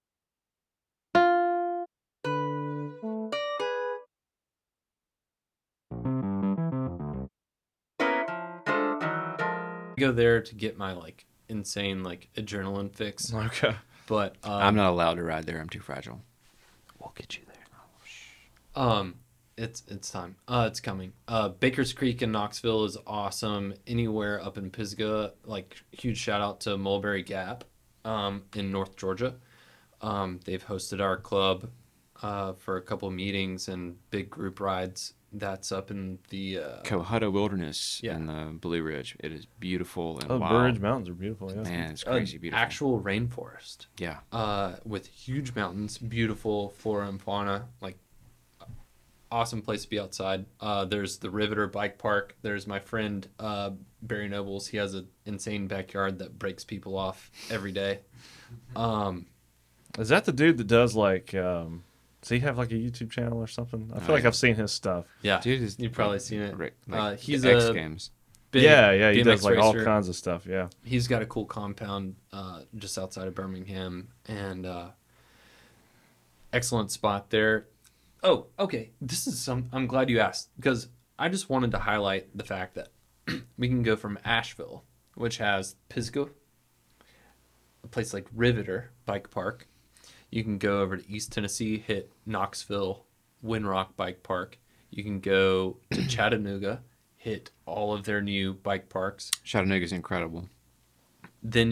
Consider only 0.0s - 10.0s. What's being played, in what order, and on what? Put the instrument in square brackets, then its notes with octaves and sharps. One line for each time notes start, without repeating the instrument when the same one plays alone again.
[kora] F4
[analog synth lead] D3 [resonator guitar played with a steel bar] B4
[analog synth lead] A3
[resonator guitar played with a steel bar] D5 [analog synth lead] A#6
[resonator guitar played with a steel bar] G#4 [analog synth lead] B4
[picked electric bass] A#1
C3
G2
G2
E3
C3
F2
D2
C2
[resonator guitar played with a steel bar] A#3 B3 C#4 E4 A#4 B4
F3
G#3 A3 D4 F4 C5
D#3 E3 F#3
F3 G#3 A#4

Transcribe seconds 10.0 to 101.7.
go there to get my like insane like adrenaline fix, Okay. but um, I'm not allowed to ride there. I'm too fragile. We'll get you there. Um, it's it's time. Uh, it's coming. Uh, Baker's Creek in Knoxville is awesome. Anywhere up in Pisgah, like huge shout out to Mulberry Gap, um, in North Georgia. Um, they've hosted our club, uh, for a couple meetings and big group rides. That's up in the uh, Cohutta Wilderness Yeah. in the Blue Ridge. It is beautiful and Oh, wild. Blue Ridge Mountains are beautiful. Yeah. Man, it's an crazy beautiful. actual rainforest. yeah. uh, with huge mountains, beautiful flora and fauna, like awesome place to be outside. Uh, there's the Riveter Bike Park. There's my friend uh, Barry Nobles. He has an insane backyard that breaks people off every day. Um, Is that the dude that does like? Um, does he have like a YouTube channel or something? I feel like. I've seen his stuff. yeah, Dude is you've probably seen it. Right, uh, like he's the X a Games. big yeah, yeah, he BMX does like all kinds of stuff. Yeah. he's got a cool compound uh, just outside of Birmingham and uh, excellent spot there. Oh, okay. This is some. I'm glad you asked because I just wanted to highlight the fact that we can go from Asheville which has Pisgah, a place like Riveter Bike Park. You can go over to East Tennessee, hit Knoxville, Windrock Bike Park. You can go to Chattanooga, hit all of their new bike parks. Chattanooga's incredible. Then